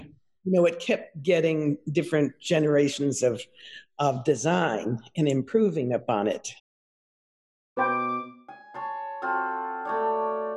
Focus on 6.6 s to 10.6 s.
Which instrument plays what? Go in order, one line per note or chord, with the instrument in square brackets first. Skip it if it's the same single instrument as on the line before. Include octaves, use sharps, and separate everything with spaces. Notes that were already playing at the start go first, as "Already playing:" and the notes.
[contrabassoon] B2 [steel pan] B4 C5 G5 [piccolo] D6
[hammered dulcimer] G#5
C#5 A5 C6
C4 F4 F#4 A4
A3 C#5 D5